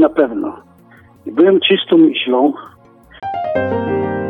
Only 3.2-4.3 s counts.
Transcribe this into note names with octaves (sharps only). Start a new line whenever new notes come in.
G5
F5
D#5
G2 C4 C5
A#3 A#4
D#3 G3 G4
G3 G4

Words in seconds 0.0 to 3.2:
na pewno. Byłem czystą myślą